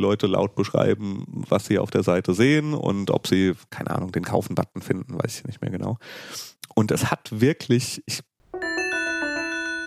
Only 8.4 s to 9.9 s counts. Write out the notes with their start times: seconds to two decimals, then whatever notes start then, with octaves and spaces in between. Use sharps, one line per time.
8.54 F#4
8.62 E4 A6
8.77 F#4 E7
8.92 E4 F#6
9.06 E4 F#6
9.21 D4 A6
9.36 E4 E7
9.52 F#6
9.66 F#6